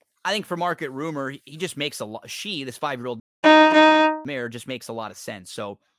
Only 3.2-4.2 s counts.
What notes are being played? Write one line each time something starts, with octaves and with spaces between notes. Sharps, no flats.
D#4
D#4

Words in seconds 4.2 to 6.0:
mare just makes a lot of sense so